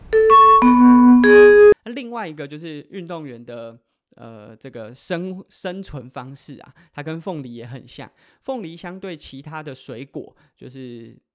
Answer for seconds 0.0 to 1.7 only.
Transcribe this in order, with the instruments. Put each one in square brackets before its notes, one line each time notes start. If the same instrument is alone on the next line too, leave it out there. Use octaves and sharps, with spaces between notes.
[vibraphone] A4
C#6
B3
G#4